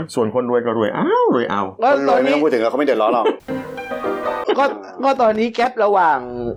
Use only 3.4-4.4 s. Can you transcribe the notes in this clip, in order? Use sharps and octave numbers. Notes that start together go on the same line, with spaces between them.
G2 D#3 C4
B4
G5
B3 C#5 D#5
G3 D#4 F4 G4 D6
B4 C5 D5 D#5 F#5 A5